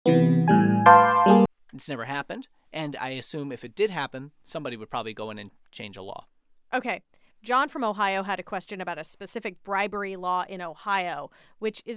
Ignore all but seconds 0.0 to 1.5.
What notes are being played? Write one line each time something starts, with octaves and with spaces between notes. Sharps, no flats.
C3 E3 B3
A2 G3 G#5
B4 F5 A5 C6 D6 G6
G3 A#3 G#4